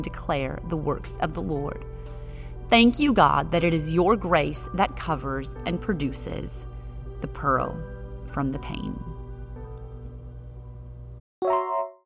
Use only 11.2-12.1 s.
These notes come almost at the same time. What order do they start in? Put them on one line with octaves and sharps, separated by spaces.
F#4 C#5 E5 A#5 C6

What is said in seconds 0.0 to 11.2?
declare the works of the Lord. Thank you, God, that it is your grace that covers and produces the pearl from the pain.